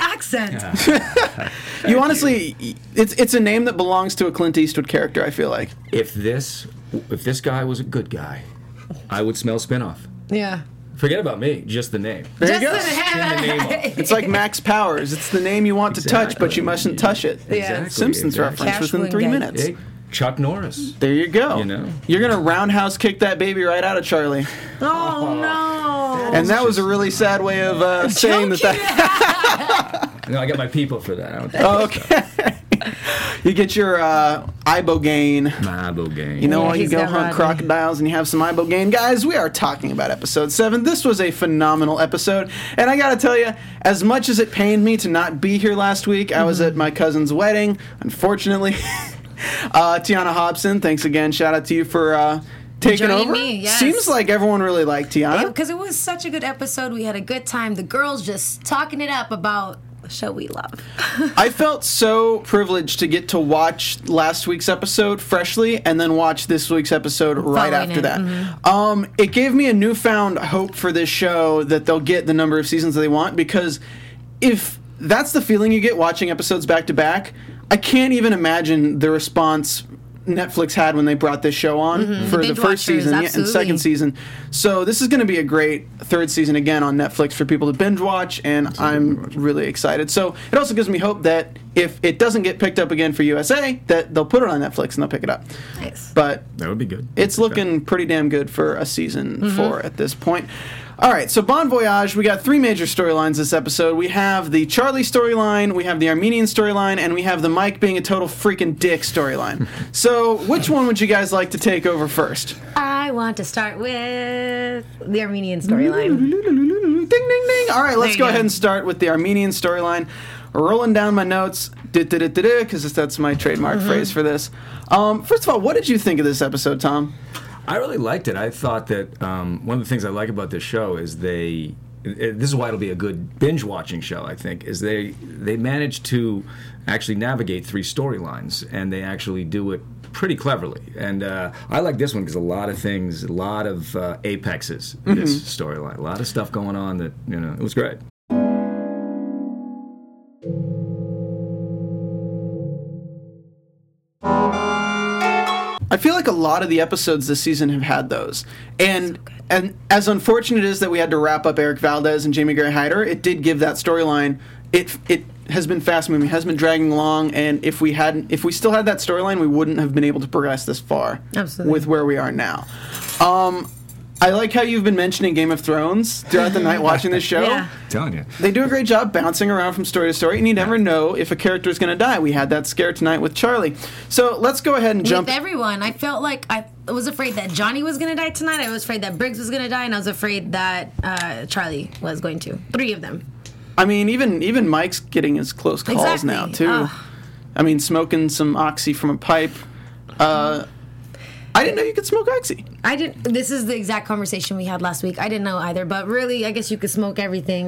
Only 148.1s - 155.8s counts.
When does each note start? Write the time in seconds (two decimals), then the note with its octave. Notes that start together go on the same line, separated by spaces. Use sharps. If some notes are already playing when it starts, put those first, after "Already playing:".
148.30 G#3 B3 C#4 D4 E4
150.44 A2 D3 E3 F3
154.23 E2 G3 G#3
154.52 G#3 F5 D6
155.21 F#4 A4
155.47 C#6 E6